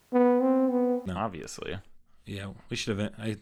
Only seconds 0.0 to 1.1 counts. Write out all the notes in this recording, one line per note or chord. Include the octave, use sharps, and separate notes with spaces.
B3
C4
B3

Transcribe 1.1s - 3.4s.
now. obviously. Yeah, we should have. I,